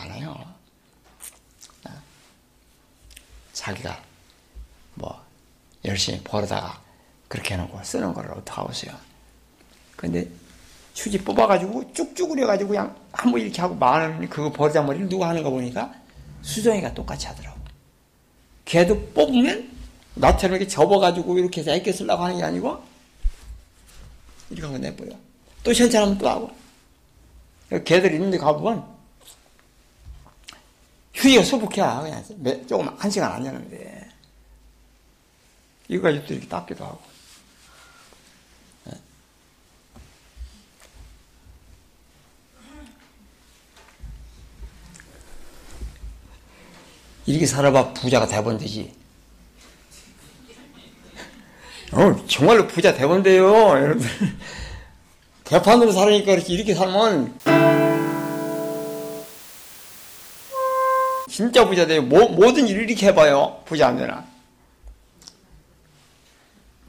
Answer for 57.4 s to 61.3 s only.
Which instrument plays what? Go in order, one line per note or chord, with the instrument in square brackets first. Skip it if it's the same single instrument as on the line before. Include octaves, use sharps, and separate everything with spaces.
[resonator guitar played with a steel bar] D3 E3 G3 A3 D4 E4
[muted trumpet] C5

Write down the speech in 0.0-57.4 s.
안 해요. 자기가 뭐 열심히 벌어다가 그렇게 해놓고 쓰는 거를 어떡하겠어요. 근데 휴지 뽑아가지고 쭉쭉 그려가지고 그냥 한번 이렇게 하고 많은 그거 버리자머리를 누가 하는 거 보니까 수정이가 똑같이 하더라고. 걔도 뽑으면 나처럼 이렇게 접어가지고 이렇게 해서 애껴 쓰려고 하는 게 아니고 이렇게 하고 내버려. 또 괜찮으면 또 하고. 걔들 있는데 가보면 휴이가 수북해. 그냥 조금 한 시간 안 되는데. 이거 가지고 또 이렇게 닦기도 하고. 이렇게 살아봐 부자가 대본 되지. 어, 정말로 부자 대본 돼요, 여러분들. 개판으로 살으니까 이렇게, 이렇게 살면